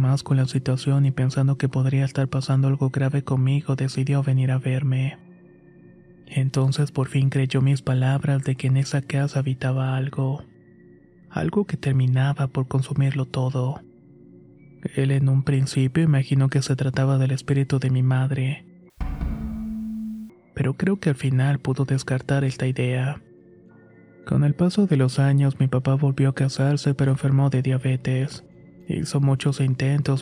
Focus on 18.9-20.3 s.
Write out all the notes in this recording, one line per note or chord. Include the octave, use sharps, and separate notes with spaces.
D3
A3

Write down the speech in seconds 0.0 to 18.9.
más con la situación y pensando que podría estar pasando algo grave conmigo, decidió venir a verme. Entonces por fin creyó mis palabras de que en esa casa habitaba algo, algo que terminaba por consumirlo todo. Él en un principio imaginó que se trataba del espíritu de mi madre,